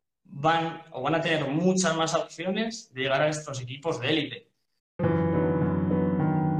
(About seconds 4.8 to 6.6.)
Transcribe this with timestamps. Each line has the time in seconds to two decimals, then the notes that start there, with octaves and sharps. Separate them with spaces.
4.99 F3
5.03 F#2 E3
5.33 D3 F#3 B3 D#4
5.62 F#2
5.90 D3 F#3 B3 D#4
6.19 F#2 D#3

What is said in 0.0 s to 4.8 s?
van o van a tener muchas más opciones de llegar a estos equipos de élite.